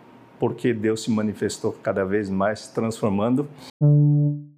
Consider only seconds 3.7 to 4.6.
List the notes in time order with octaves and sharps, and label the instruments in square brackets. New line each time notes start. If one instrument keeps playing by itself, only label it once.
[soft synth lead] D3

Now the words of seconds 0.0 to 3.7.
Porque Deus se manifestou cada vez mais, transformando